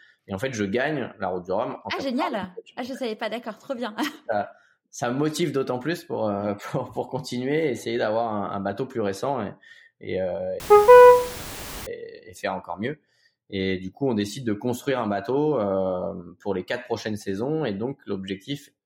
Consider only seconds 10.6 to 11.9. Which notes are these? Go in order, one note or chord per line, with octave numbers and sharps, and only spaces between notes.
G#4
B4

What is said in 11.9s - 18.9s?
et, faire encore mieux. Et du coup, on décide de construire un bateau pour les quatre prochaines saisons. Et donc, l'objectif